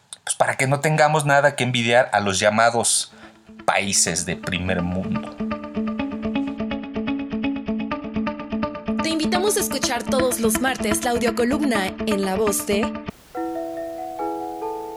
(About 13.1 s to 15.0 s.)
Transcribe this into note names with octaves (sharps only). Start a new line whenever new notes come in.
E4 B4 F#5
E5
E5
F#5
E4 G#4 B4 G#5
F#5
A4 A5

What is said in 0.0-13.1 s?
Pues para que no tengamos nada que envidiar a los llamados países de primer mundo. invitamos a escuchar todos los martes la audiocolumna en la voz de